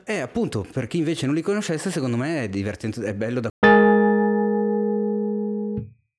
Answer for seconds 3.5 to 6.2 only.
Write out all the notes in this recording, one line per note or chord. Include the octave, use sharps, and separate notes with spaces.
G#3 G#4 A#4 G#5 A6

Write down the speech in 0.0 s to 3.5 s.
Eh, appunto, per chi invece non li conoscesse, secondo me è divertente, è bello da